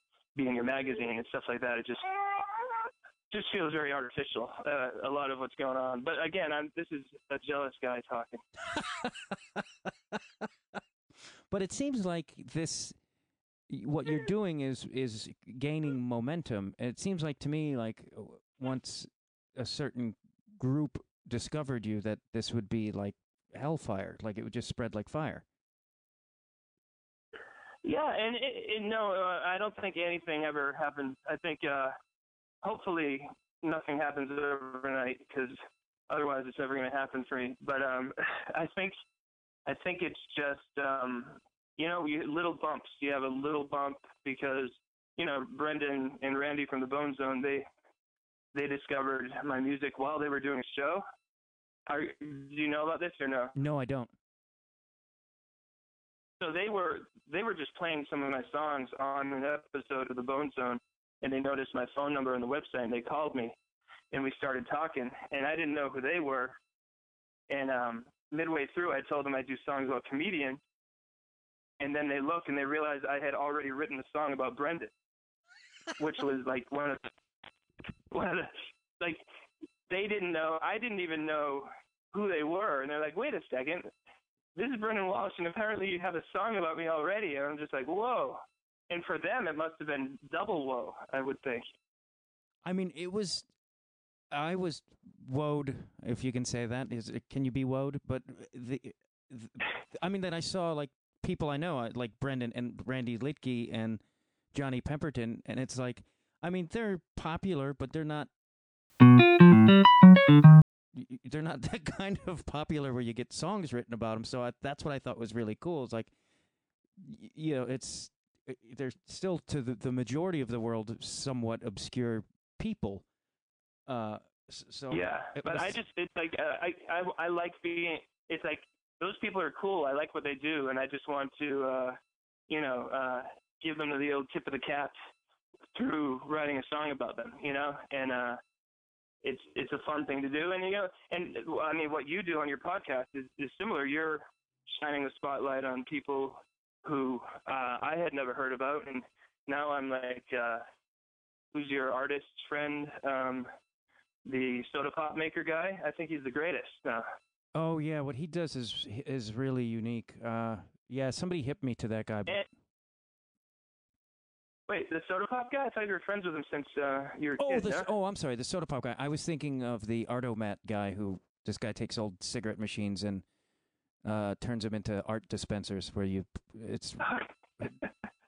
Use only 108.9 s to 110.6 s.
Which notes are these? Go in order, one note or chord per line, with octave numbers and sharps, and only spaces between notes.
B2
F4
F3
A2
G3
B5
F#3
C#5
D3
D#3